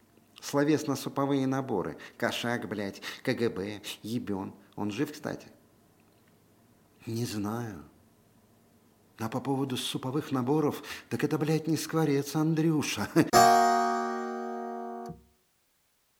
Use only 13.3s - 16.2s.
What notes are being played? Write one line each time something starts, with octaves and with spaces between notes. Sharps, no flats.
A#3 F#4 D#5 G5